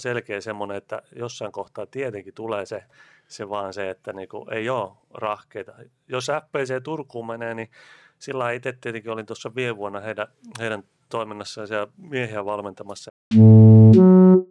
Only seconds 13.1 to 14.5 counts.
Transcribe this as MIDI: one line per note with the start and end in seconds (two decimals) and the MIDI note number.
13.34 13.92 45
13.95 14.34 54